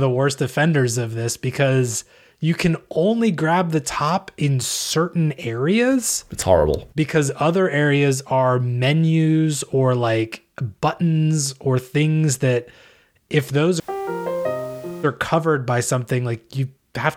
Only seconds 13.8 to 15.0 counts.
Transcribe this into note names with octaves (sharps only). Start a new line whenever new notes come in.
G4
F3 A#4
C5
C3 D#5
F3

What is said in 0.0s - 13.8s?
of the worst offenders of this because you can only grab the top in certain areas It's horrible. because other areas are menus or like buttons or things that if those